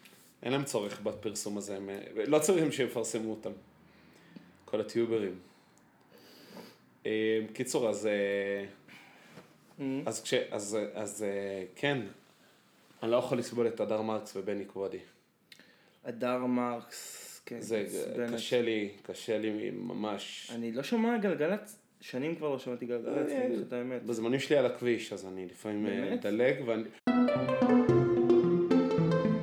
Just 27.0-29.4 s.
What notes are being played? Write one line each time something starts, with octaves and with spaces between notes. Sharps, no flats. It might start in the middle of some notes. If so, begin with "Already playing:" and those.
B3 E5
D5
C3
C5
B3
A4
C3 F4
B3
F4
F3
C4 A4
A4
E3
C5
A3